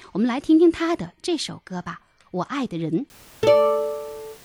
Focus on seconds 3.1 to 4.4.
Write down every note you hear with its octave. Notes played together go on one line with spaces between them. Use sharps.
A4 D5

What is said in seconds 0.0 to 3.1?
我们来听听他的这首歌吧，《我爱的人》，